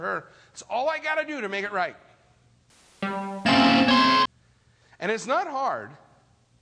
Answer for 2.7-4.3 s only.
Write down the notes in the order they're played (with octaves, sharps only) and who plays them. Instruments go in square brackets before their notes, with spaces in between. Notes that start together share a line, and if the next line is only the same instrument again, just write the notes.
[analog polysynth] G3
[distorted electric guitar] A#3 C#4 [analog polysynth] C4 E7 [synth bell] E5 A6
[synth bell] B3 [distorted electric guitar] C#5 C6